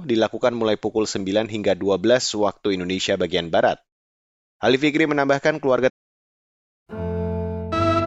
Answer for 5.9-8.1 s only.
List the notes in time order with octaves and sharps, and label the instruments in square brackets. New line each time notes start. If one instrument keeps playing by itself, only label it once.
[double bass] F2 A3
[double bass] G1 [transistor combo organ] E4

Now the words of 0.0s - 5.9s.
dilakukan mulai pukul 9 hingga 12 waktu Indonesia bagian Barat. Ali Fikri menambahkan keluarga